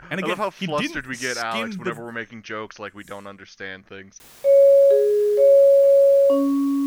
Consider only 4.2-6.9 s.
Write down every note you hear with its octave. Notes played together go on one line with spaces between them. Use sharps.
C#5
G#4
C#5
C#5
C#4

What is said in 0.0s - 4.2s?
And I again, love how flustered we get, skin Alex, the- whenever we're making jokes like we don't understand things.